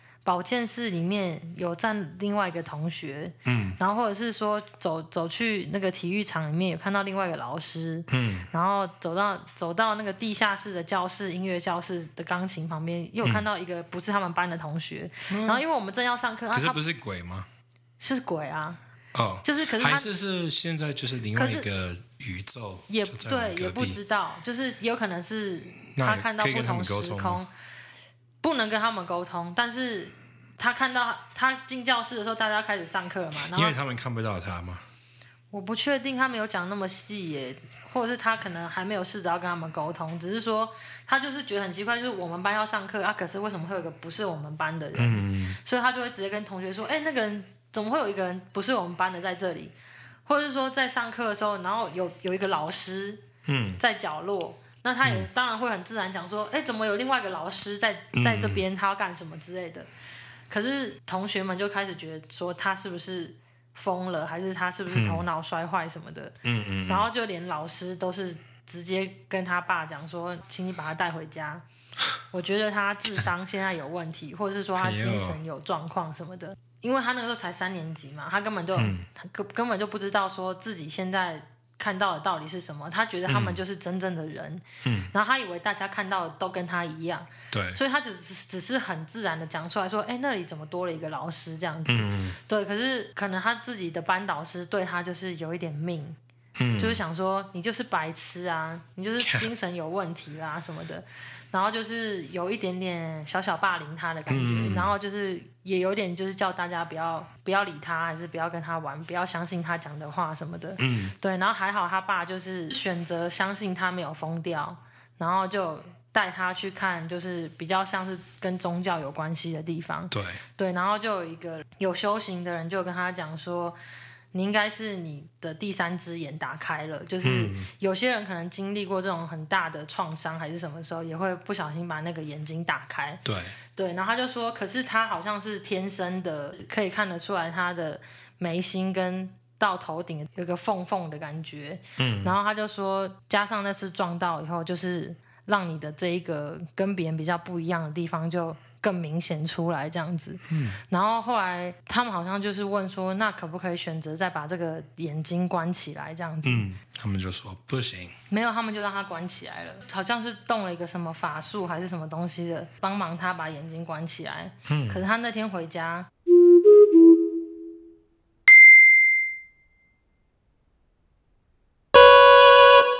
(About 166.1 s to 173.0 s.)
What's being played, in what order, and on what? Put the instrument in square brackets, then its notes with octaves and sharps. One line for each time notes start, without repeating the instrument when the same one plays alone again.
[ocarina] F4
G#4
E4
[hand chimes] C7
[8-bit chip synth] B4 C#5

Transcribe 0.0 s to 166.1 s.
保健室里面有站另外一个同学，嗯，然后或者是说走走去那个体育场里面有看到另外一个老师，嗯，然后走到走到那个地下室的教室音乐教室的钢琴旁边，又看到一个不是他们班的同学，嗯、然后因为我们正要上课，可是不是鬼吗？是鬼啊，哦，就是可是他还是是现在就是另外一个宇宙，也对，也不知道，就是有可能是他看到不同时空。不能跟他们沟通，但是他看到他进教室的时候，大家开始上课了嘛？因为他们看不到他吗？我不确定他没有讲那么细耶，或者是他可能还没有试着要跟他们沟通，只是说他就是觉得很奇怪，就是我们班要上课啊，可是为什么会有一个不是我们班的人？嗯，所以他就会直接跟同学说：“哎，那个人怎么会有一个人不是我们班的在这里？”或者是说在上课的时候，然后有有一个老师嗯在角落，嗯、那他也当然会很自然讲说：“哎，怎么有另外一个老师在在这边？他要干什么之类的？”可是同学们就开始觉得说他是不是？疯了，还是他是不是头脑摔坏什么的？嗯嗯，然后就连老师都是直接跟他爸讲说，请你把他带回家。我觉得他智商现在有问题，或者是说他精神有状况什么的，因为他那个时候才三年级嘛，他根本就他根根本就不知道说自己现在。看到的到底是什么？他觉得他们就是真正的人，嗯，然后他以为大家看到的都跟他一样，对，所以他只是只是很自然的讲出来说，哎，那里怎么多了一个老师这样子？嗯，对，可是可能他自己的班导师对他就是有一点命，嗯，就是想说你就是白痴啊，你就是精神有问题啦什么的。然后就是有一点点小小霸凌他的感觉，嗯、然后就是也有点就是叫大家不要不要理他，还是不要跟他玩，不要相信他讲的话什么的。嗯，对。然后还好他爸就是选择相信他没有疯掉，然后就带他去看，就是比较像是跟宗教有关系的地方。对对，然后就有一个有修行的人就跟他讲说。你应该是你的第三只眼打开了，就是有些人可能经历过这种很大的创伤，还是什么时候也会不小心把那个眼睛打开。对对，然后他就说，可是他好像是天生的，可以看得出来他的眉心跟到头顶有个缝缝的感觉。嗯，然后他就说，加上那次撞到以后，就是让你的这一个跟别人比较不一样的地方就。更明显出来这样子，嗯，然后后来他们好像就是问说，那可不可以选择再把这个眼睛关起来这样子？嗯，他们就说不行，没有，他们就让他关起来了，好像是动了一个什么法术还是什么东西的，帮忙他把眼睛关起来。嗯，可是他那天回家